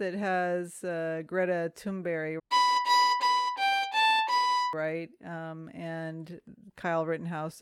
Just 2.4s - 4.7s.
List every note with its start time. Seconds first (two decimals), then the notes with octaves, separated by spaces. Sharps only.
2.51 B5
2.87 B5
3.23 B5
3.58 G5
3.94 A5
4.29 B5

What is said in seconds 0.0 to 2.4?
that has uh, Greta Thunberg,